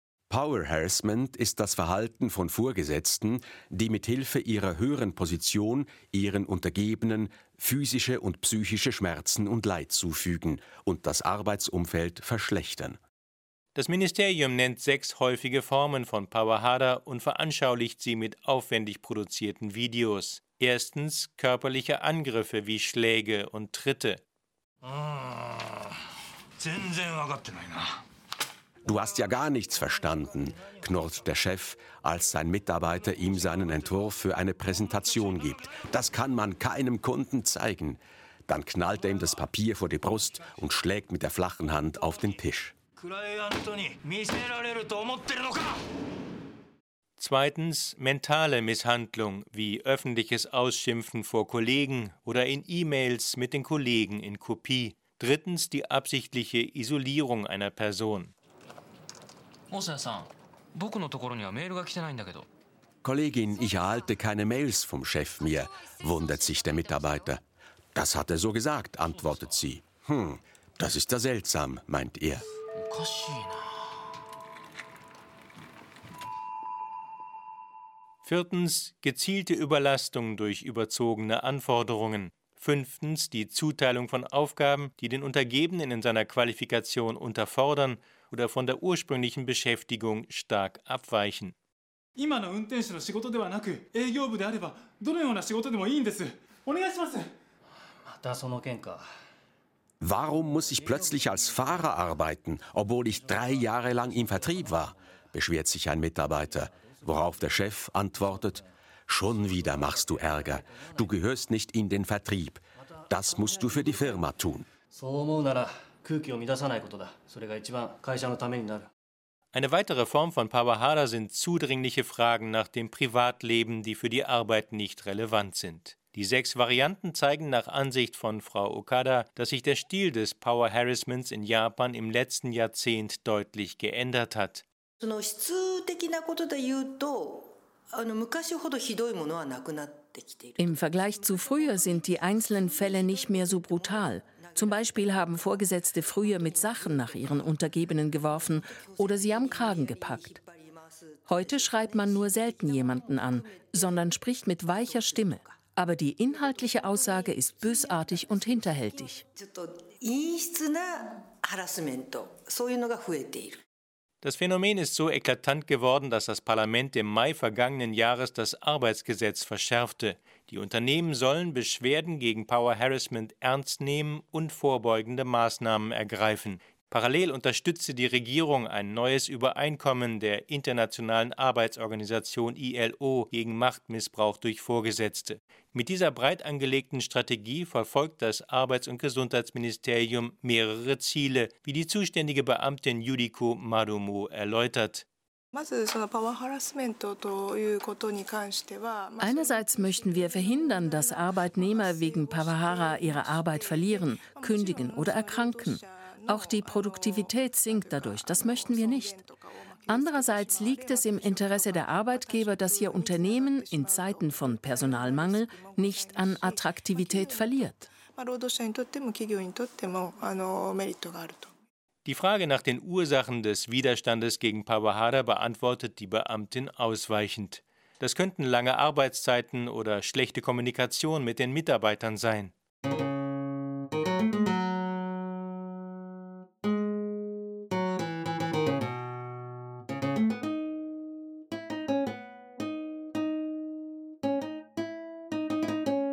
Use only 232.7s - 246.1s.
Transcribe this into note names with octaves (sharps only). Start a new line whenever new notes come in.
C#3
D#3
C#3
D#3
F#3
A3
G#3
F#3
G#3
F#3
E3
E3
E3
D#3
C#3
B2
C#3
C#3
A3
B3
D#4
E4
D#4
C#4
B3
D#4
D#4
C#4
D#4
E4
D#4
D#4
E4
D#4
C#4